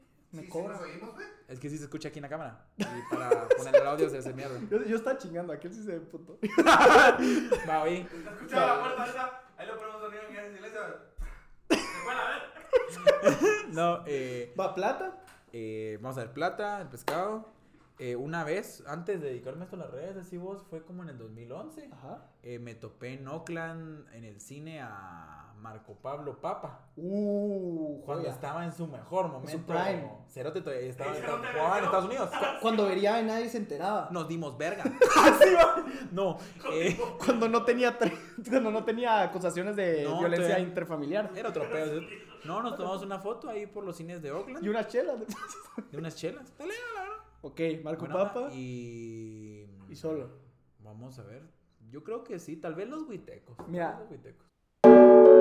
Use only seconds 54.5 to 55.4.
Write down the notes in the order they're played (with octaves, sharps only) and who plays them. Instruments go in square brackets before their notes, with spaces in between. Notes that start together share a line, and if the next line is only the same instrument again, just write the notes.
[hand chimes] B3 F#4 A4 D5 G#5
F#4 C#5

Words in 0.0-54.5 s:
Me Sí, sí, cobra. nos oímos, güey. Es que sí se escucha aquí en la cámara. Y para ponerle el audio se hace mierda. Yo, yo estaba chingando, aquel sí se ve puto. Va, oí. Está escuchando la puerta. Ahí le ponemos sonido en silencio. Se fue a la. No, eh, ¿Va plata? eh, vamos a ver, plata, el pescado. Eh, una vez, antes de dedicarme a esto a las redes, así vos, fue como en el 2011. Ajá. eh, me topé en Oakland, en el cine, a Marco Pablo Papa. Uh, Cuando joya. estaba en su mejor momento. prime. Cerote todavía estaba, en. Estados Unidos. Cuando vería y nadie se enteraba. Nos dimos verga. Así va. No, eh, Cuando no tenía tre- cuando no tenía acusaciones de No, violencia te- interfamiliar. era otro pedo. No, nos tomamos una foto ahí por los cines de Oakland. Y unas chelas. De unas chelas. Dale, la verdad. ok, Marco Buena Papa. Y. Y solo. Vamos a ver. Yo creo que sí, tal vez los huitecos. Mira. Los huitecos.